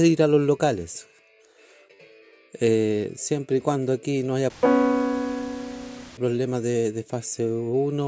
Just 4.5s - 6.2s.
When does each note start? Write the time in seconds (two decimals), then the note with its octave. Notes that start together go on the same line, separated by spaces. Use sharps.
4.63 B3 C#4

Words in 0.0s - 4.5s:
ir a los locales. Eh, siempre y cuando aquí no haya